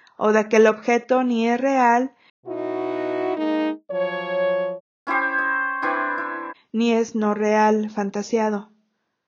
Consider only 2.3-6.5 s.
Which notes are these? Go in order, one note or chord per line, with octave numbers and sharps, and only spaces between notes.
B2 D#4 E4 F#4
G#3 A#3 D#4
F3 F#3 C#5
C#4 E4 G4 C5
D#5
E3 C4 D4 E4
E4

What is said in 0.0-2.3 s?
o de que el objeto ni es real